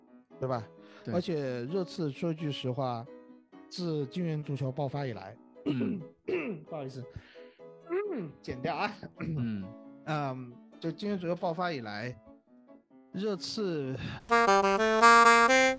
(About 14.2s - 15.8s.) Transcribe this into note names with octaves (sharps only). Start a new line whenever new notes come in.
A#3
G3
G3
A3
A#3
A#3
C4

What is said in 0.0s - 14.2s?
对吧？对。而且热刺说句实话，自金元足球爆发以来，不好意思，剪掉啊。嗯嗯，就金元足球爆发以来，热刺。